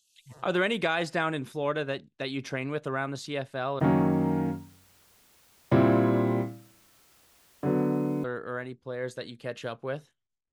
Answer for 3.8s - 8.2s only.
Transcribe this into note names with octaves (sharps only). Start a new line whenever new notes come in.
F#2 D#3 F#3 A#3 C#4
A#2 G3 C4 E4
D3 F#3 B3